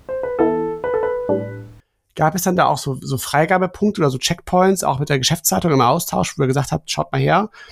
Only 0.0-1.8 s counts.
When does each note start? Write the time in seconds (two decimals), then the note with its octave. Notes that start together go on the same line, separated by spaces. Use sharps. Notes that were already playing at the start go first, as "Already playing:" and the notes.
0.09 C5
0.23 B4
0.39 E3 B3 E4 A4
0.84 B4
0.94 A4
1.03 B4
1.29 A2 G3 D4